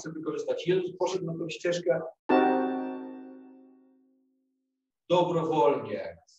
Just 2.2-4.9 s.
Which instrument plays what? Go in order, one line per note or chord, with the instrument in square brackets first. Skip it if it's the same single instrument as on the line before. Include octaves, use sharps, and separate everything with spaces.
[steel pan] C4 D#4 F#4 G4 A#4 A5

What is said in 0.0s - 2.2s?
chce wykorzystać. Jezus poszedł na tą ścieżkę